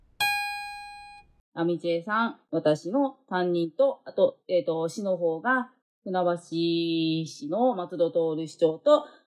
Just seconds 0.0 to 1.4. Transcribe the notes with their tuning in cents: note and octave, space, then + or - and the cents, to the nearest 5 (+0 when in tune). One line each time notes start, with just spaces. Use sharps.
G#5 -25